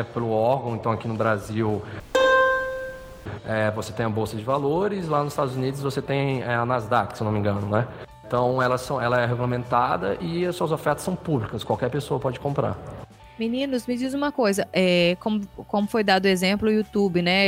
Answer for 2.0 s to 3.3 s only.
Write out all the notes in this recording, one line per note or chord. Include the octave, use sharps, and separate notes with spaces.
C5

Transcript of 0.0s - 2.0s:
Pelo órgão. Então, aqui no Brasil,